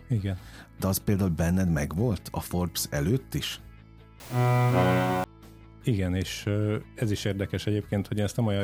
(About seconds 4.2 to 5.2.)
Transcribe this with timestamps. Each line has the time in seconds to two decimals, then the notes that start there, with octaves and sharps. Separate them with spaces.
4.31 B2
4.73 F#2